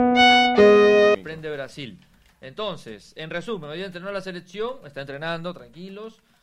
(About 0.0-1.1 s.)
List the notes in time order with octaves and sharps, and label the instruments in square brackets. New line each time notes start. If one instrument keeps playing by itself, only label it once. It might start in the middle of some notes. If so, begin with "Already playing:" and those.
Already playing: [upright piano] B3
[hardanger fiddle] F#5
[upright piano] G#3 [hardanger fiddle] D#5